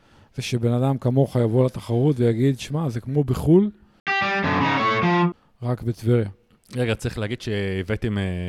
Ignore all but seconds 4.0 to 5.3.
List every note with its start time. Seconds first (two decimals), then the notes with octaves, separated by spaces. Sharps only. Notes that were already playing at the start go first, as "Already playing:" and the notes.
4.08 G4
4.22 G3
4.44 F#2 D3
4.61 C#3 D#4
4.77 A3 C#5
5.03 F3